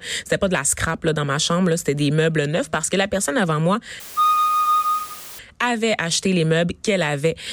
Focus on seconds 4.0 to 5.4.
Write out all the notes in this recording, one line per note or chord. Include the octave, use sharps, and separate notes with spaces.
D#6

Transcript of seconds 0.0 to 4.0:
C'était pas de la scrap là, dans ma chambre. C'était des meubles neufs parce que la personne avant moi